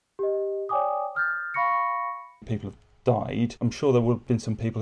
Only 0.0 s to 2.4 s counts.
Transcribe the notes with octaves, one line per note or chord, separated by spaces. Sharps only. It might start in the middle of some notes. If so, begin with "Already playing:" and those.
G4 D#5
C#5 D5 G5 G#5 D6 D#6
D#6 F6 G6 A6
F5 B5 C#6 A#6 C#7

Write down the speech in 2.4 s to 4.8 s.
people have died, I'm sure there would have been some people